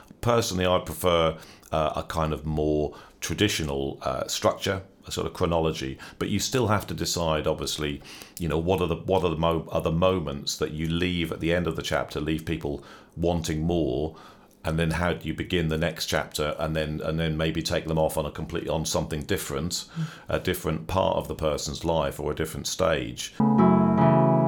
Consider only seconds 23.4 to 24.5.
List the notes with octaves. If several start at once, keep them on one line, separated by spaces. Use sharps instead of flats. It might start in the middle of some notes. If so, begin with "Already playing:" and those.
Already playing: C#3 A3 B3
F#2 E4
C#3 E3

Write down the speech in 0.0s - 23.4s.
Personally, I prefer uh, a kind of more traditional uh, structure a sort of chronology, but you still have to decide. Obviously, you know what are the what are the mo- are the moments that you leave at the end of the chapter, leave people wanting more, and then how do you begin the next chapter, and then and then maybe take them off on a complete on something different, a different part of the person's life or a different stage.